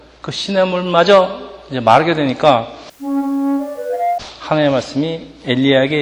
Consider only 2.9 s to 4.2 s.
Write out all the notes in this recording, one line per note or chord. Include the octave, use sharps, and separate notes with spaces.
C#4
C#4
D5
B4
F5